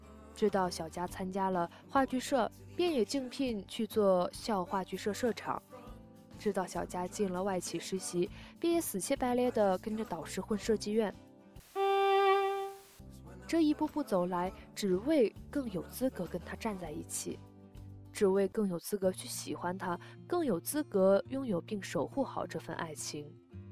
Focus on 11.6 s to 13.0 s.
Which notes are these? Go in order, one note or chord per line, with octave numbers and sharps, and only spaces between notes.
G4